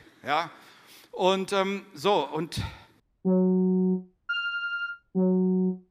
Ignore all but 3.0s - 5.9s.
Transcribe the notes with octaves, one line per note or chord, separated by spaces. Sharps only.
F#3
F6
F#3